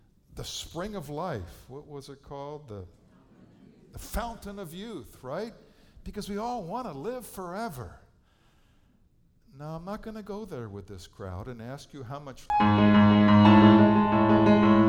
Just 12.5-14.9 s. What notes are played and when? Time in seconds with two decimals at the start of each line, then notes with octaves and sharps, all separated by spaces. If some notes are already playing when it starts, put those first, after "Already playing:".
Already playing: G#5
12.60 G#2
12.78 G#3
12.94 G#2
13.11 G#3
13.28 G#2
13.45 A2 A5
13.62 G#3
13.79 G#3
13.95 G#3
14.12 A2
14.29 G#3
14.46 G#3
14.62 A2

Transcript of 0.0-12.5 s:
the spring of life. What was it called? The, the fountain of youth, right? Because we all want to live forever. Now, I'm not going to go there with this crowd and ask you how much